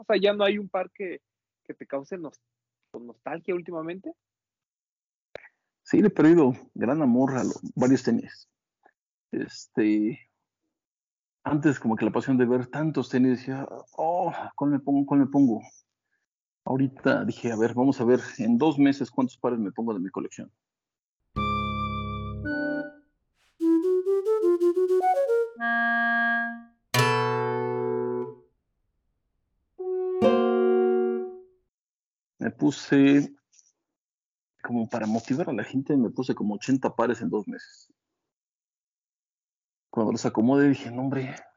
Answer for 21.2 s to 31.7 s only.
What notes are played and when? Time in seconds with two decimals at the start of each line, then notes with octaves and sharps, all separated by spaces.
21.36 C#2 G#2 D6
22.45 E2 C4 D4 F#6
23.61 E4
23.83 F#4
24.05 G4
24.25 A4
24.42 F4
24.61 F4
24.75 F#4
24.88 F#4
25.02 F#5
25.15 C#5
25.28 A#4
25.59 A#3
26.94 B2 A4
29.80 F#4
30.22 A#3 C5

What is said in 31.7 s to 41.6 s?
Me puse, como para motivar a la gente, me puse como 80 pares en dos meses. Cuando los acomodé dije, no hombre,